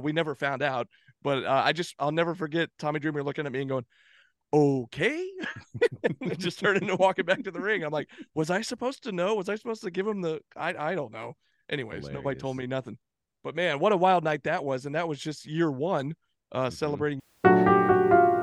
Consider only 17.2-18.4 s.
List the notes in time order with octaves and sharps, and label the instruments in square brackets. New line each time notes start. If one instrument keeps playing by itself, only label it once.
[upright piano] A#2 F#3 A3 D4 F#4
G4
F#4
F4